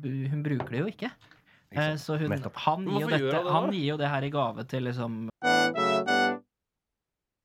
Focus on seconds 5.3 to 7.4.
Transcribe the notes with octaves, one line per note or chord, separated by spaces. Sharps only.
A2 E3 B3 D4 F#5
C#3 F#3 A3 E5
A2 G3 B3 D4 F#5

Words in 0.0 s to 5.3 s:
hun bruker det jo ikke. Eh, så hun, han, gir jo dette, det han gir jo det her i gave til liksom